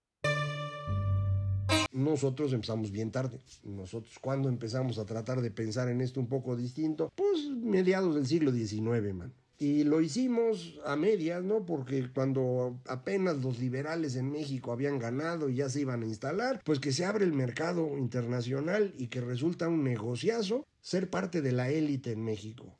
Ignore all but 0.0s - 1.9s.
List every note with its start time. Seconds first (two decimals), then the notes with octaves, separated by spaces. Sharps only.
0.24 D3 D5
0.87 F#1 G2 G#3
1.69 C4 D#4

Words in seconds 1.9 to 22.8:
Nosotros empezamos bien tarde. Nosotros cuando empezamos a tratar de pensar en esto un poco distinto, pues mediados del siglo XIX, man. Y lo hicimos a medias, ¿no? Porque cuando apenas los liberales en México habían ganado y ya se iban a instalar, pues que se abre el mercado internacional y que resulta un negociazo ser parte de la élite en México.